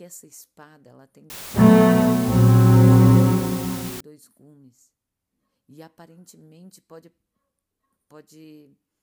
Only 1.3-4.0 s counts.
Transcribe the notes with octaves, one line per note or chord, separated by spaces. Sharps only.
B2 F#3 A3 B3
A#1 F#3 C4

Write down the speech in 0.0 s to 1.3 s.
essa espada ela tem